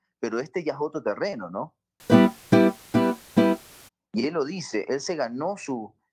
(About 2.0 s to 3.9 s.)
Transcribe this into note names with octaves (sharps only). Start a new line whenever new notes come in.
G3 B3 E4 G4 B4
G3 B3 E4 G4 B4
G3 B3 E4 G4 B4
G3 B3 E4 G4 B4